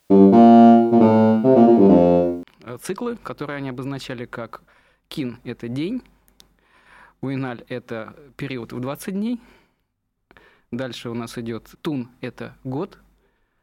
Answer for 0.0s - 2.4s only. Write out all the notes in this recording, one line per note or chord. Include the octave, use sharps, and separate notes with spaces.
G2
A#2
A#2
A2
C3
A#2
A#2
G2
F2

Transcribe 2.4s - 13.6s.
циклы, которые они обозначали как кин– это день, уиналь– это период в 20 дней, дальше у нас идет тун– это год,